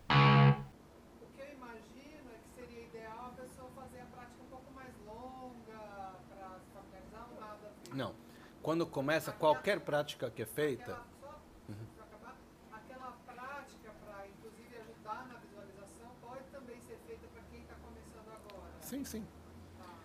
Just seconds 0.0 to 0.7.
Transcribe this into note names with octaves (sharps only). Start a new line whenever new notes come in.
C#2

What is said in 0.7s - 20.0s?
o que eu imagino é que seria ideal a pessoa fazer a prática um pouco mais longa, para se familiarizar, ou nada a ver. Não. Quando começa qualquer prática que é feita, Aquela, só, pra acabar, aquela prática para, inclusive, ajudar na visualização pode também ser feita para quem está começando agora. sim, sim. Tá.